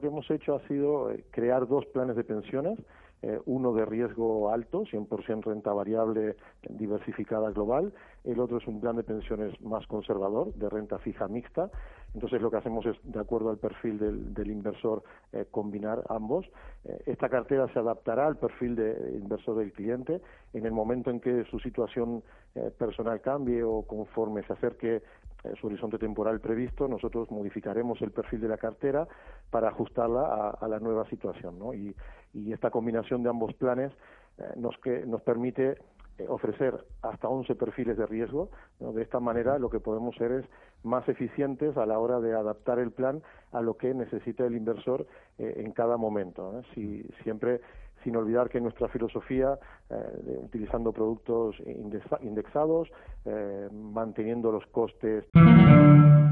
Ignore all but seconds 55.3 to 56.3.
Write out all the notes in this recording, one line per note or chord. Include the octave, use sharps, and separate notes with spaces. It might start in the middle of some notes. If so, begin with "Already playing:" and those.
E3
A#3
F#3
D3